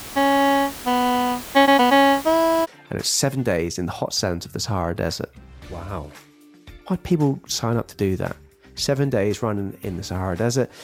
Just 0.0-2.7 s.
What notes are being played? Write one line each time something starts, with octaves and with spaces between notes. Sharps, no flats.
C#4
B3
C#4
C#4
B3
C#4
E4